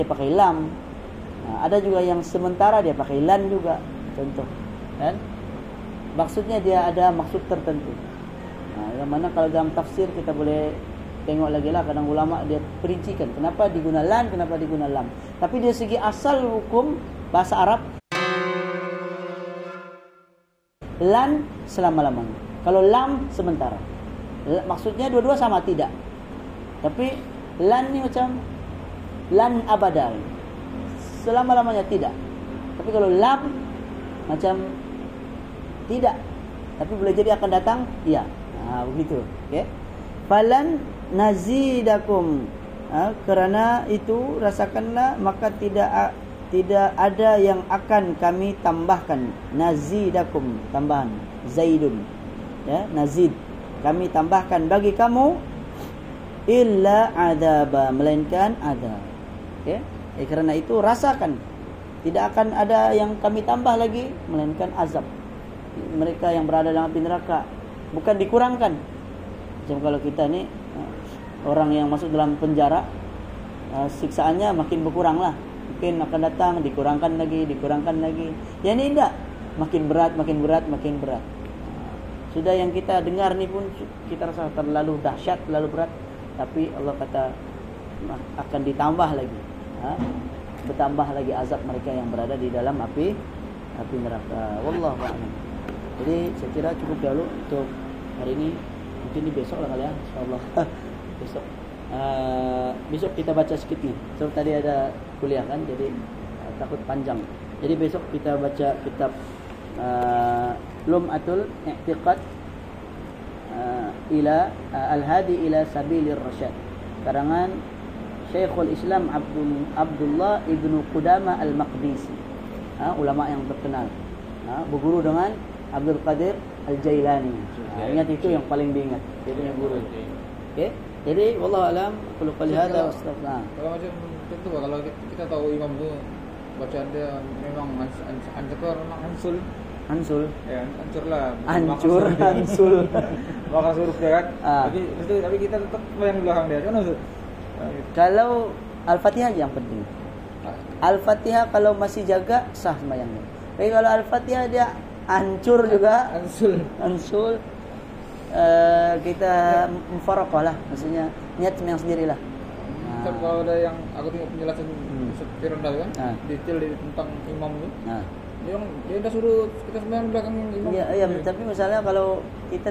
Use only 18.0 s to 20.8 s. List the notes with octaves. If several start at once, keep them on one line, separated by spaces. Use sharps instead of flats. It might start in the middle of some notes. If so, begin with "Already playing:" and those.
F3 F#3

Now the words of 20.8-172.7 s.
lan selama-lamanya. Kalau lam sementara. Maksudnya dua-dua sama tidak. Tapi lan ni macam lan abadal selama-lamanya tidak. Tapi kalau lam macam tidak tapi boleh jadi akan datang? Iya ha, begitu. Okey. Falan nazidakum. Ha, kerana itu rasakanlah maka tidak tidak ada yang akan kami tambahkan. Nazidakum tambahan. Zaidun. Ya nazid. Kami tambahkan bagi kamu illa adaba melainkan ada okey. Eh, kerana itu rasakan. Tidak akan ada yang kami tambah lagi melainkan azab mereka yang berada dalam api neraka. Bukan dikurangkan. Macam kalau kita ni orang yang masuk dalam penjara uh, siksaannya makin berkurang lah mungkin akan datang dikurangkan lagi dikurangkan lagi. Yang ini tidak makin berat makin berat makin berat. Sudah yang kita dengar ni pun kita rasa terlalu dahsyat terlalu berat. Tapi Allah kata akan ditambah lagi. Ha? bertambah lagi azab mereka yang berada di dalam api api neraka. Wallahu a'lam jadi saya kira cukup dulu untuk hari ini. Mungkin di besok lah kali ya insyaallah. Besok. Uh, besok kita baca sikit ni. So tadi ada kuliah kan jadi uh, takut panjang. Jadi besok kita baca kitab uh, Lum'atul I'tiqad uh, ila uh, Al-Hadi ila Sabilir Rasyad. Karangan Syekhul Islam Abdul Abdullah Ibnu Qudama Al-Maqdisi. Ha, ulama yang terkenal. Ha, berguru dengan Abdul Qadir Al-Jailani ha, ingat itu yang paling diingat dia punya guru okey jadi wallahu alam kalau qali hada wastaghfirullah. Kalau macam tentu kalau kita tahu imam tu bacaan dia memang ancur ansul Hansul. ya ancur lah Hancur Hansul. maka huruf dia kan Ah. tapi itu tapi kita tetap yang belakang dia kan Kalau Al-Fatihah yang penting. Al-Fatihah kalau masih jaga sah sembahyangnya. Tapi kalau Al-Fatihah dia hancur juga ansul Hansul uh, kita mufaraqah lah maksudnya niat sembahyang sendirilah. Kan Ha. kalau ada yang aku tengok penjelasan Hmm. Firanda kan Ah. detail di, tentang imam tu Ha. dia dia dah suruh kita sembahyang belakang imam Ya, ya, tapi misalnya kalau kita